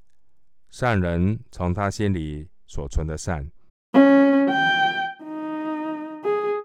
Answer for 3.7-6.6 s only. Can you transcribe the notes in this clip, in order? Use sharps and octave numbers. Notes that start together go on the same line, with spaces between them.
C#4
G5
D#4
G#4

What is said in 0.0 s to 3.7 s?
善人从他心里所存的善，